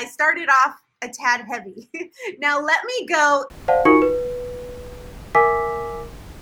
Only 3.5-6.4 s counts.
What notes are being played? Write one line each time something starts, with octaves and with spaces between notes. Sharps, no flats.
C5 D5 F5 F#5 A5
D#4 F4 F#4 A#4 C#6 C#7
B4
A#4 E5 G#5 D6 E6 B6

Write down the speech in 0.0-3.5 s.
started off a tad heavy. now, let me go